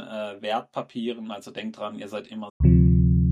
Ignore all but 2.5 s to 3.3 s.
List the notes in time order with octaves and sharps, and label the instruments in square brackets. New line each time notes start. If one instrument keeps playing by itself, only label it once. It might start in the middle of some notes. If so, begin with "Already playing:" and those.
[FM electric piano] D2 C3 F3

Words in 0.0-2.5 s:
äh, Wertpapieren. Also denkt dran, ihr seid immer